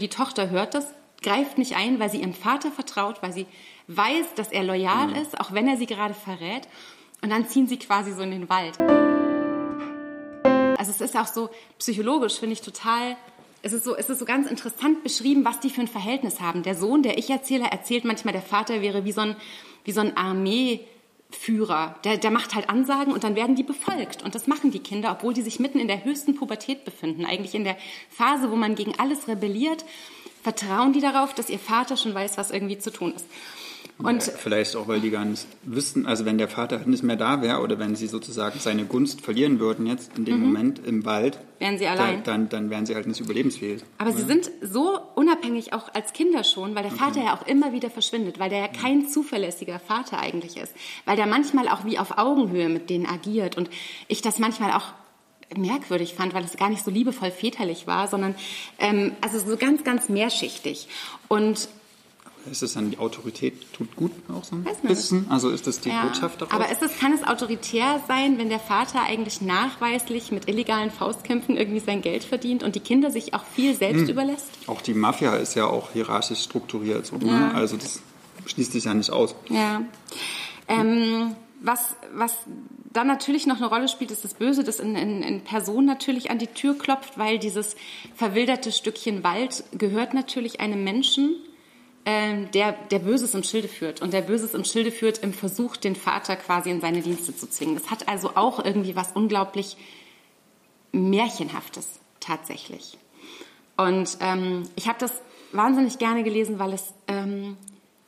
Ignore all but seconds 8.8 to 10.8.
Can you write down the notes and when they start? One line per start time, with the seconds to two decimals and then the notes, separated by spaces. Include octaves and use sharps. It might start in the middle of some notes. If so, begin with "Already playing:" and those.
Already playing: C4 E4 E5
8.88 D4 D5
10.45 C4 C5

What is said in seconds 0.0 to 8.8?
Die Tochter hört das greift nicht ein, weil sie ihrem Vater vertraut, weil sie weiß, dass er loyal mhm. ist, auch wenn er sie gerade verrät. Und dann ziehen sie quasi so in den Wald.